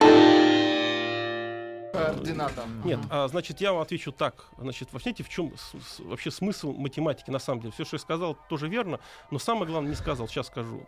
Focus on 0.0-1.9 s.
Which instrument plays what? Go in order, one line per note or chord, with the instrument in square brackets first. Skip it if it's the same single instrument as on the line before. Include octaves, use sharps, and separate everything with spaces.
[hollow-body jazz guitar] D#4 F4 G4 [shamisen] A4 [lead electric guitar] D5 F5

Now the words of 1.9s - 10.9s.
Координата. Нет, а, значит, я вам отвечу так. Значит, знаете, в чем с- с- вообще смысл математики, на самом деле? Все, что я сказал, тоже верно, но самое главное не сказал, сейчас скажу.